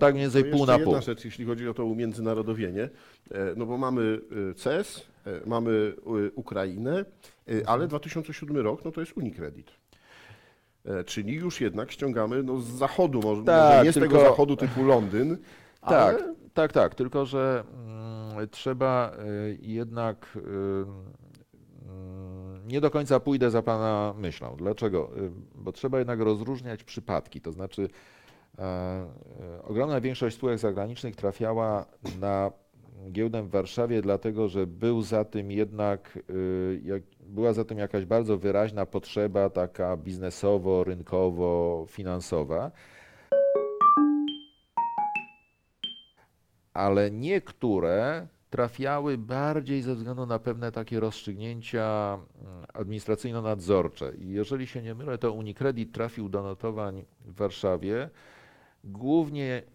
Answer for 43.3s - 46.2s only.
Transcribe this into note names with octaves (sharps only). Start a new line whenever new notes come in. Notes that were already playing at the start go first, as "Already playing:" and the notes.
C#5
G#4
D6
D4
G7
A#5
G#5
E7
G7